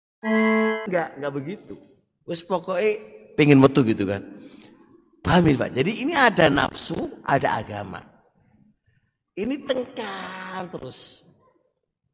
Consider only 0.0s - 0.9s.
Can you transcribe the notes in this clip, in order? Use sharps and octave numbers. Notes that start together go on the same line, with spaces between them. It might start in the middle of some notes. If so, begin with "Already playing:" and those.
A3 G#5 B5 C6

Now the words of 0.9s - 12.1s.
nggak nggak begitu. Wes pokoknya pengen metu gitu kan. Paham Pak? Jadi ini ada nafsu, ada agama. Ini tengkar terus.